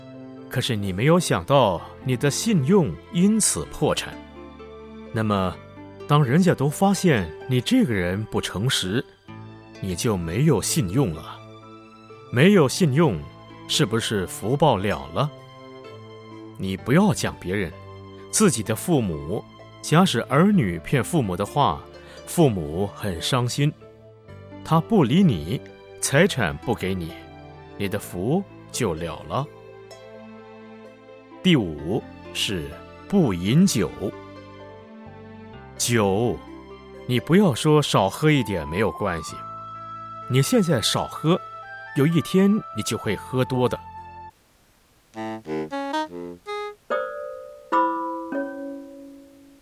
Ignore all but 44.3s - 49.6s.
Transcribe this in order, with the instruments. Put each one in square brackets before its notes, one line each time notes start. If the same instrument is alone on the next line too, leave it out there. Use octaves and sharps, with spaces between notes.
[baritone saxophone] A2
D#2
C#4
D#4
F2
G#4
[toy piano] A#4 C5 D5 D#6
E4 C5 B5 D6 E6
C#4 C#5